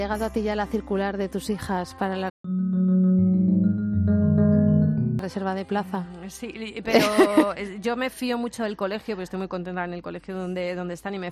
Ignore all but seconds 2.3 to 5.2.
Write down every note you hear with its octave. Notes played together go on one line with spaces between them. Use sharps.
F#3
A3
F#3
F#3
F#3
G#2
G#2
G#2
G#3
G#3
F#2
G#3
D#3
G#3
B3
D#3
A3
B2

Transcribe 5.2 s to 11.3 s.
reserva de plaza? Sí, pero yo me fío mucho del colegio, porque estoy muy contenta en el colegio donde, donde están y me